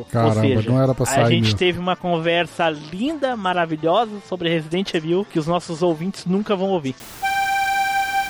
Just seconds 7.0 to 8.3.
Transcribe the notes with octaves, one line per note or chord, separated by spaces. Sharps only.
G5